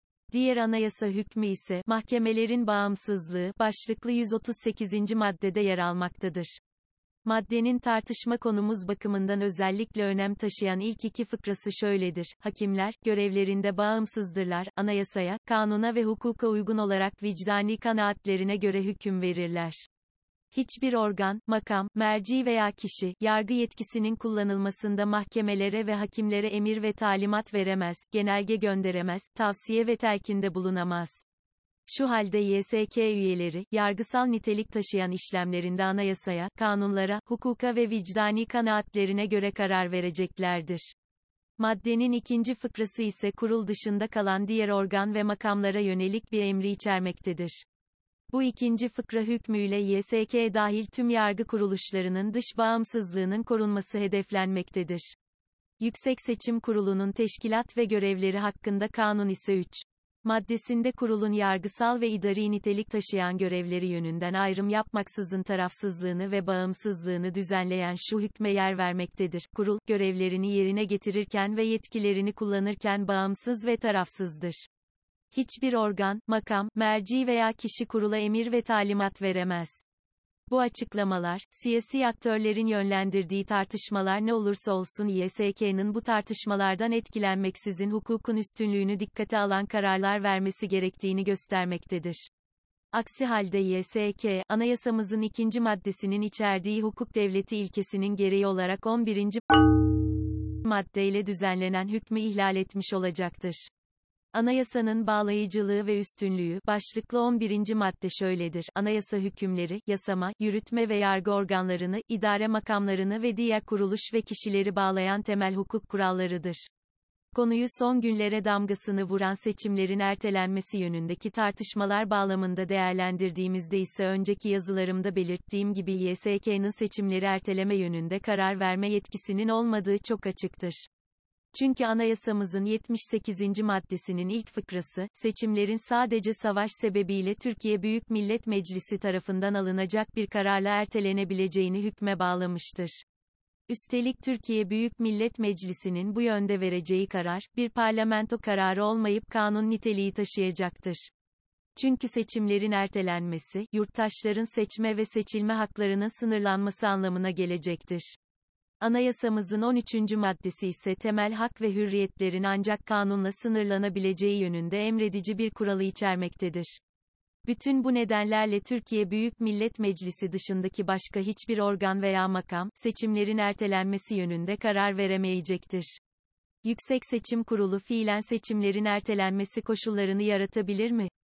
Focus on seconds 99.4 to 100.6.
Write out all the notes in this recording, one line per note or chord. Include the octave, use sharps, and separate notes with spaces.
D#2 A2 D#4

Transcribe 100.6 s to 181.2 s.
maddeyle düzenlenen hükmü ihlal etmiş olacaktır. Anayasanın bağlayıcılığı ve üstünlüğü, başlıklı 11. madde şöyledir. Anayasa hükümleri, yasama, yürütme ve yargı organlarını, idare makamlarını ve diğer kuruluş ve kişileri bağlayan temel hukuk kurallarıdır. Konuyu son günlere damgasını vuran seçimlerin ertelenmesi yönündeki tartışmalar bağlamında değerlendirdiğimizde ise önceki yazılarımda belirttiğim gibi YSK'nın seçimleri erteleme yönünde karar verme yetkisinin olmadığı çok açıktır. Çünkü anayasamızın 78. maddesinin ilk fıkrası, seçimlerin sadece savaş sebebiyle Türkiye Büyük Millet Meclisi tarafından alınacak bir kararla ertelenebileceğini hükme bağlamıştır. Üstelik Türkiye Büyük Millet Meclisi'nin bu yönde vereceği karar, bir parlamento kararı olmayıp kanun niteliği taşıyacaktır. Çünkü seçimlerin ertelenmesi, yurttaşların seçme ve seçilme haklarının sınırlanması anlamına gelecektir. Anayasamızın 13. maddesi ise temel hak ve hürriyetlerin ancak kanunla sınırlanabileceği yönünde emredici bir kuralı içermektedir. Bütün bu nedenlerle Türkiye Büyük Millet Meclisi dışındaki başka hiçbir organ veya makam, seçimlerin ertelenmesi yönünde karar veremeyecektir. Yüksek Seçim Kurulu fiilen seçimlerin ertelenmesi koşullarını yaratabilir mi?